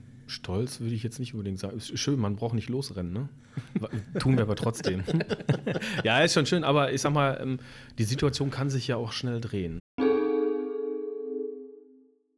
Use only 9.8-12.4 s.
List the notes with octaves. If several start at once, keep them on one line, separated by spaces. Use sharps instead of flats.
C4 D#4 G#4 A4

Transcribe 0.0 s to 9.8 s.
Stolz würde ich jetzt nicht unbedingt sagen. Ist schön, man braucht nicht losrennen, ne? Tun wir aber trotzdem. ja, ist schon schön, aber ich sag mal, ähm, die Situation kann sich ja auch schnell drehen.